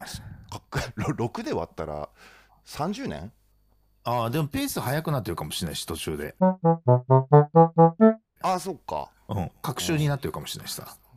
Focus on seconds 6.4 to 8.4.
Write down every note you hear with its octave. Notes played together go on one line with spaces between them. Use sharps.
F#3
E3
B2
C3
D3
E3
E3
A3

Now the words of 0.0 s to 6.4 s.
か6で割ったら 30年？ああ、でもペース速くなってるかもしれないし、途中で。